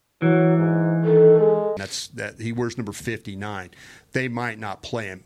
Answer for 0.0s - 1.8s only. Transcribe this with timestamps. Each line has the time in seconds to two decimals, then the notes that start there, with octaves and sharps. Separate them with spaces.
0.22 E3 F#3
0.57 G#2
1.04 D#3 A4
1.39 G#3